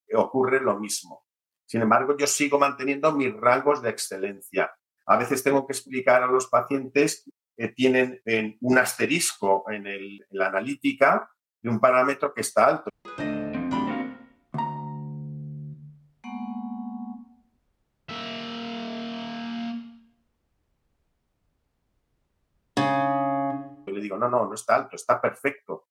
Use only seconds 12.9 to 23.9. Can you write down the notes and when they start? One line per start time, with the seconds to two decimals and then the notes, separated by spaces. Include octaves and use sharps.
13.05 G#4 B4
13.18 D#1 E2 D3 A3 D4 C5 D#5
13.55 F3 C4
13.71 D1 E2 F#3 A3 D4 G4 B5
13.87 A#3 C4 F#4 F5
14.54 D2 A#5
16.24 G#3 A#3 B3 F#5 C#6
18.09 A#3 E5
22.77 C#3